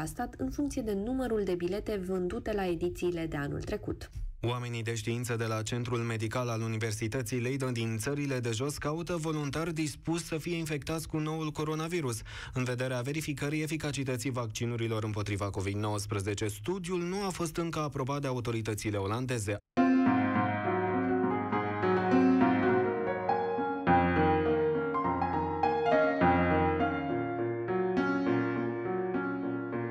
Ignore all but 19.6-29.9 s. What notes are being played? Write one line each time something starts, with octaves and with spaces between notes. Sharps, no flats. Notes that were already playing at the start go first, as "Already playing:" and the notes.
C4 F4
G#2
G#2
F#3 F4
F#4
C4
F#4
G#2
G#4
G#2 G#4
F#3
F#4
C4
G#2 F4
F#4
G#2
A#4
F#3
C#5
A#3 G#5
C#4
F2
D#3
A#3
C#4
C6
F2 A#5
G#5
D#3 A#5
A#3 G#5
F5
C#4 D#5
F2
D#3
C#4 F5
A#2
A#2
F#3
C#4
A#2
A#2
F#3
C#4
A#2
A#2